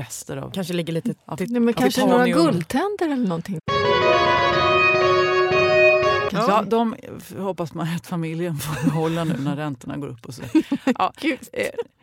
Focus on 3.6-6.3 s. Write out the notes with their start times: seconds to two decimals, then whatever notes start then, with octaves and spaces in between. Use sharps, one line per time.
3.68 G#4 C#5
3.85 F#4 B4
4.02 F4 D#5
4.14 C#5
4.27 B4
4.39 C#5
4.51 F#4 D#5
4.95 D#5
5.03 C#5
5.52 D#5
6.03 G#4 C#5